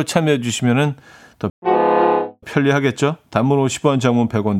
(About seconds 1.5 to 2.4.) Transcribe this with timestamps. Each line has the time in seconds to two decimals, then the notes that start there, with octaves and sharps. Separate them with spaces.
1.64 G#2 F3 G#3 B3 F#4
1.94 F4